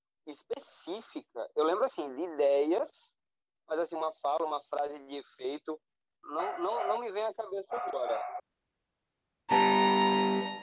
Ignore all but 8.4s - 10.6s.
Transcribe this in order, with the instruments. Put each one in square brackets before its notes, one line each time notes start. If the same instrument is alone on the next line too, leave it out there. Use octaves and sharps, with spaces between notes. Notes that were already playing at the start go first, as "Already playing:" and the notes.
[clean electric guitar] G3 B3 [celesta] A5 [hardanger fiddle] A#5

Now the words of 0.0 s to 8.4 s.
específica. Eu lembro, assim, de ideias mas assim, uma fala, uma frase de efeito, não, não, não me vem à cabeça agora.